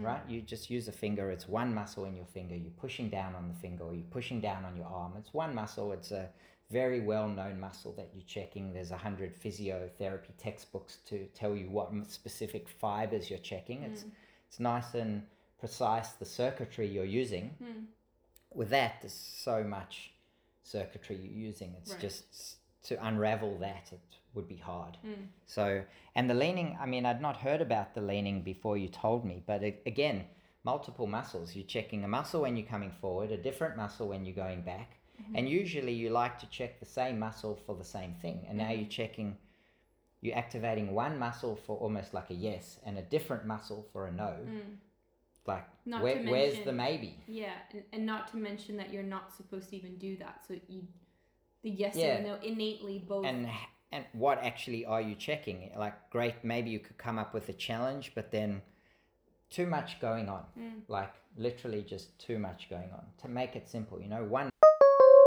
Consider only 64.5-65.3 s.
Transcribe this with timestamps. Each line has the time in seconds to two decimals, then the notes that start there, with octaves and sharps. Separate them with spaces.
64.63 D#5
64.81 C#5
65.00 C5